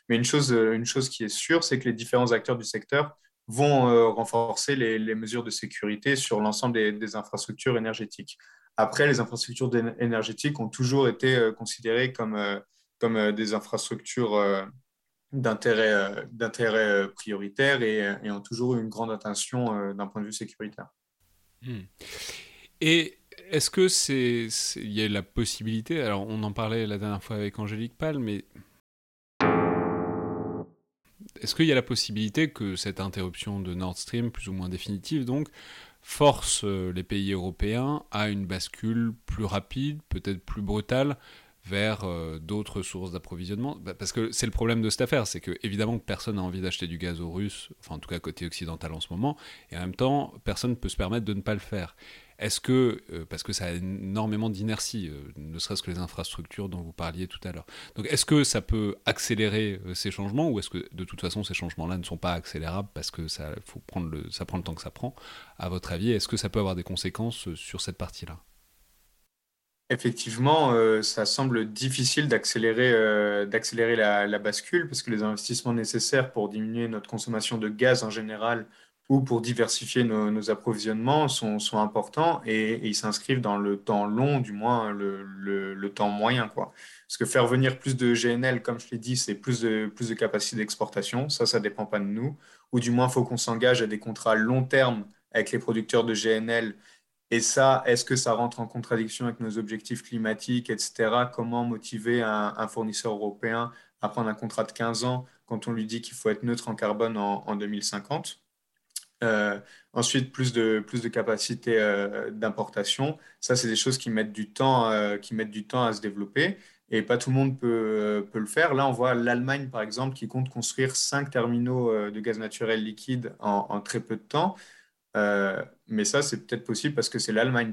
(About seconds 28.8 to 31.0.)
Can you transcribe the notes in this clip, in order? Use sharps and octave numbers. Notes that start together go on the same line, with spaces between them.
A1 F2 G#2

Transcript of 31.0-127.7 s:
est-ce qu'il y a la possibilité que cette interruption de Nord Stream, plus ou moins définitive donc, force euh, les pays européens à une bascule plus rapide, peut-être plus brutale, vers euh, d'autres sources d'approvisionnement. Bah, Parce que c'est le problème de cette affaire, c'est que évidemment personne n'a envie d'acheter du gaz aux Russes, enfin en tout cas côté occidental en ce moment, et en même temps personne ne peut se permettre de ne pas le faire. Est-ce que, euh, parce que ça a énormément d'inertie, euh, ne serait-ce que les infrastructures dont vous parliez tout à l'heure, donc est-ce que ça peut accélérer ces changements ou est-ce que de toute façon ces changements-là ne sont pas accélérables parce que ça, faut prendre le, ça prend le temps que ça prend? À votre avis, est-ce que ça peut avoir des conséquences sur cette partie-là? Effectivement, ça semble difficile d'accélérer d'accélérer la, la, bascule parce que les investissements nécessaires pour diminuer notre consommation de gaz en général ou pour diversifier nos, approvisionnements sont, sont importants et, ils s'inscrivent dans le temps long, du moins le, le, temps moyen. Quoi. Parce que faire venir plus de GNL, comme je l'ai dit, c'est plus de, plus de capacité d'exportation. Ça, ça dépend pas de nous. Ou du moins, faut qu'on s'engage à des contrats long terme avec les producteurs de GNL. Et ça, est-ce que ça rentre en contradiction avec nos objectifs climatiques, etc. Comment motiver un, fournisseur européen à prendre un contrat de 15 ans quand on lui dit qu'il faut être neutre en carbone en, en 2050 euh, ensuite, plus de, plus de capacité euh, d'importation. Ça, c'est des choses qui mettent, du temps, euh, qui mettent du temps à se développer et pas tout le monde peut, peut le faire. Là, on voit l'Allemagne, par exemple, qui compte construire cinq terminaux de gaz naturel liquide en très peu de temps. Mais ça, c'est peut-être possible parce que c'est l'Allemagne.